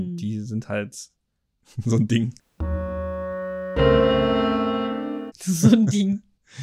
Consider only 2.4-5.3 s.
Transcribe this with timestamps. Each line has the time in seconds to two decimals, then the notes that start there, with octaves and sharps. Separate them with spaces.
2.60 D#2 F#3
3.76 C2 F#2 C#3 A3 C4 A#4 C5
4.90 D4